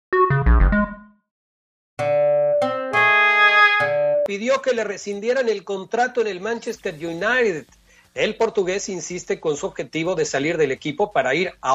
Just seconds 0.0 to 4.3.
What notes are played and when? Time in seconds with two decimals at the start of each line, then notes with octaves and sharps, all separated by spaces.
0.13 F#4
0.30 C#3
0.46 A#1
0.60 F#1
0.72 G#3
1.99 D3
2.62 C4
2.93 A3 G#4 D#5
3.80 D3